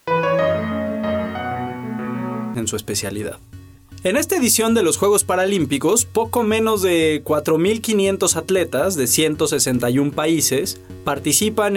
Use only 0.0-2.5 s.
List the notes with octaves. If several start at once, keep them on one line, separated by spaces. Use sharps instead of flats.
E3 B4
E3 C#5
F#2 D#5
A3
C#4
A3
F#2 D#5
F#2
B2 F#5
B2
B2
A3
B2
F#3
A3